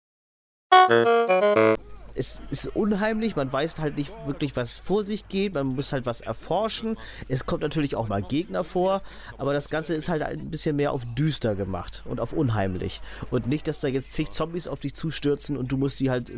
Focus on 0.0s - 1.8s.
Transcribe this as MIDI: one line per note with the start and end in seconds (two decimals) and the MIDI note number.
0.72 0.84 66
0.90 1.01 46
1.05 1.22 58
1.28 1.36 54
1.41 1.53 56
1.56 1.73 45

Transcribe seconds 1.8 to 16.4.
es ist unheimlich, man weiß halt nicht wirklich, was vor sich geht, man muss halt was erforschen. Es kommt natürlich auch mal Gegner vor, aber das Ganze ist halt ein bisschen mehr auf düster gemacht und auf unheimlich. Und nicht, dass da jetzt zig Zombies auf dich zustürzen und du musst die halt